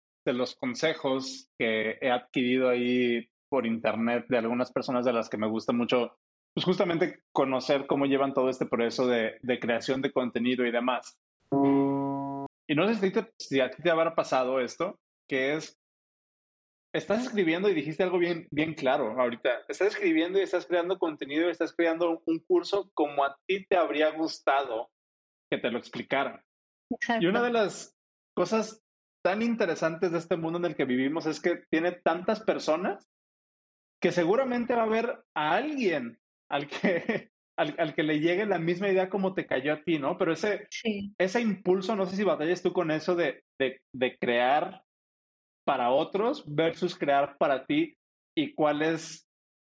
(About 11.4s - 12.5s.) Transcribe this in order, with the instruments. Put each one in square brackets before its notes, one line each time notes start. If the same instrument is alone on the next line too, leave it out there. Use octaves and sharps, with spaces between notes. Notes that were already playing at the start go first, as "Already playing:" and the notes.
[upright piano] C#3